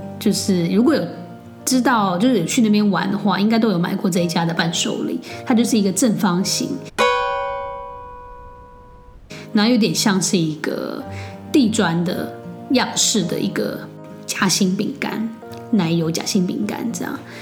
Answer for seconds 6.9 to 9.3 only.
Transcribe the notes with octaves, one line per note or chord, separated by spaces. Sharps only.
B4 C#5 G5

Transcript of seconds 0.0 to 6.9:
就是如果有知道，就是有去那边玩的话，应该都有买过这一家的伴手礼。它就是一个正方形，